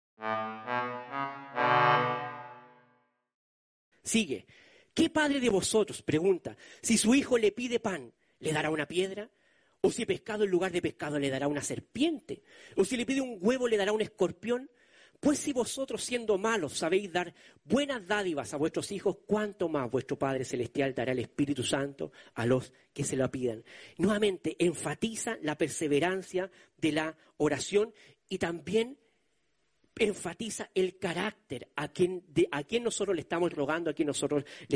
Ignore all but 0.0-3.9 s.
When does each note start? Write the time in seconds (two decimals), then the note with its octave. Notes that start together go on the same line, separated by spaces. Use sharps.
0.20 A2
0.65 B2
1.10 C#3
1.54 B2 D3